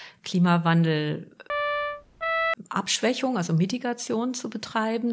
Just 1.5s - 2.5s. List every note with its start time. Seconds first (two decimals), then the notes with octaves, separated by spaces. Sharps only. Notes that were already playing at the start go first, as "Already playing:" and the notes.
Already playing: D5
2.22 E5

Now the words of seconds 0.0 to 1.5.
Klimawandel